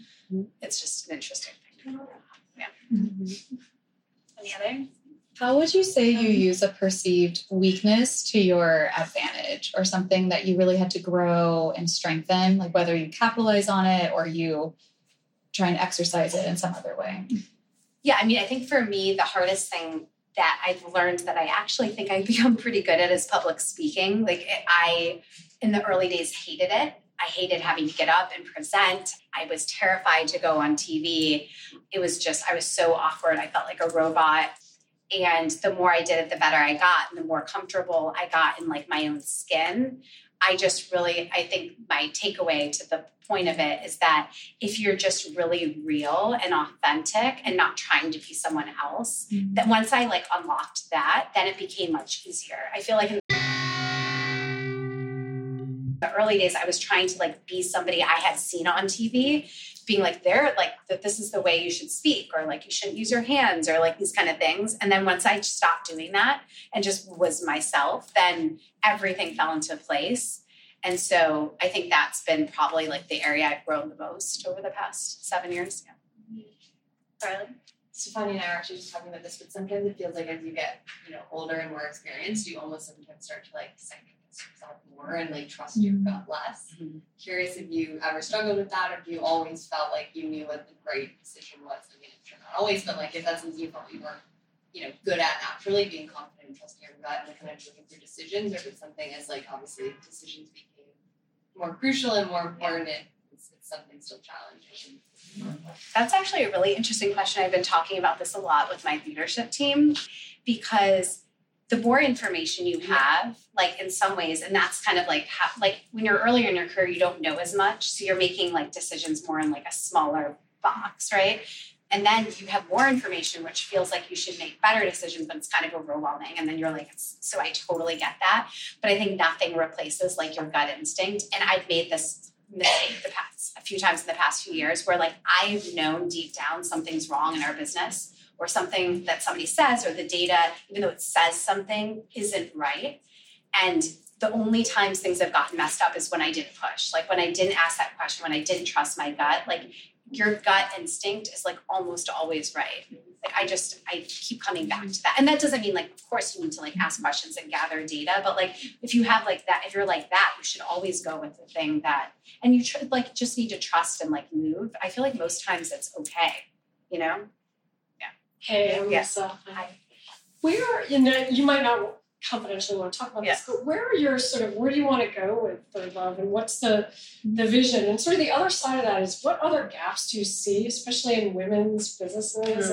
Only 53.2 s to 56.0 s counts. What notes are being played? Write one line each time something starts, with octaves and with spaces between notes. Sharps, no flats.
C3 G4 F#5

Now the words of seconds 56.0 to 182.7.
the early days i was trying to like be somebody i had seen on tv being like they're like that this is the way you should speak or like you shouldn't use your hands or like these kind of things and then once i stopped doing that and just was myself then everything fell into place and so i think that's been probably like the area i've grown the most over the past seven years yeah. Riley? Stefani and I are actually just talking about this, but sometimes it feels like as you get, you know, older and more experienced, you almost sometimes start to like second yourself more and like trust your mm-hmm. gut less. Mm-hmm. Curious if you ever struggled with that, or if you always felt like you knew what the right decision was. I mean, it's not always, but like if that's something you felt you weren't, you know, good at naturally, being confident and trusting your gut and kind of looking through decisions, or if it's something as like obviously decisions became more crucial and more important, yeah. it's, it's something still challenging. That's actually a really interesting question. I've been talking about this a lot with my leadership team because the more information you have, like in some ways, and that's kind of like how, like when you're earlier in your career, you don't know as much, so you're making like decisions more in like a smaller box, right? And then you have more information, which feels like you should make better decisions, but it's kind of overwhelming. And then you're like, so I totally get that. But I think nothing replaces like your gut instinct. And I've made this mistake the past a few times in the past few years where like I've known deep down something's wrong in our business or something that somebody says or the data, even though it says something, isn't right. And the only times things have gotten messed up is when I didn't push, like when I didn't ask that question, when I didn't trust my gut. Like your gut instinct is like almost always right. Like I just I keep coming back to that, and that doesn't mean like of course you need to like ask questions and gather data, but like if you have like that, if you're like that, you should always go with the thing that, and you tr- like just need to trust and like move. I feel like most times it's okay, you know. Hey, I'm yes. Lisa. Hi. Where you know you might not confidentially want to talk about yes. this, but where are your sort of where do you want to go with ThirdLove and what's the the vision? And sort of the other side of that is what other gaps do you see, especially in women's businesses mm-hmm.